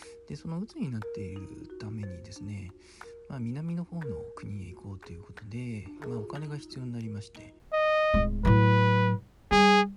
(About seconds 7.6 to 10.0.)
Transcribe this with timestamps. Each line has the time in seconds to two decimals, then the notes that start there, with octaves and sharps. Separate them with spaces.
7.73 D#5
8.14 D1 G#3
8.45 A2 F#3 B4
9.51 G3 G#4